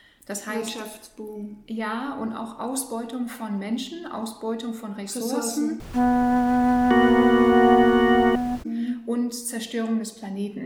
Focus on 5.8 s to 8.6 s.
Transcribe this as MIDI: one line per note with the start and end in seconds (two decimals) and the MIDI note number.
5.94 8.54 59
6.91 8.35 58
6.91 8.35 66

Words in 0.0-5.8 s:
Das heißt, Wirtschaftsboom. Ja, und auch Ausbeutung von Menschen, Ausbeutung von Ressourcen.